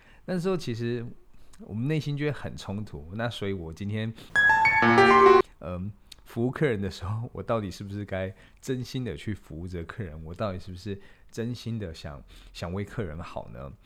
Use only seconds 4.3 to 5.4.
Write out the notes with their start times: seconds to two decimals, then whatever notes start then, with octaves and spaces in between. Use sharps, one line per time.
4.36 G#6
4.49 A5
4.65 C#7
4.82 A#2
4.98 G4
5.11 C6
5.26 F#4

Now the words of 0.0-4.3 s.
那时候其实我们内心就会很冲突。那所以我今天